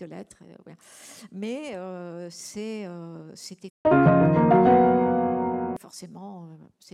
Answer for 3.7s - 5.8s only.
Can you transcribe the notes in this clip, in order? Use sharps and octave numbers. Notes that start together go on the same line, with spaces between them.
D#4
C#3 F4
F3 D#5
D#3
A#3
F#3 F5
B3 F#5